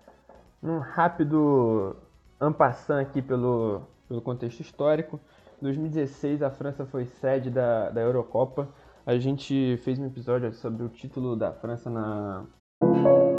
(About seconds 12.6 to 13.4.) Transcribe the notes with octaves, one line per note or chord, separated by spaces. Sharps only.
C#3 F3 A3 B4
C#5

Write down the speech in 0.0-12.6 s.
Um rápido ampassant aqui pelo, pelo contexto histórico. Em 2016 a França foi sede da, da Eurocopa. A gente fez um episódio sobre o título da França na,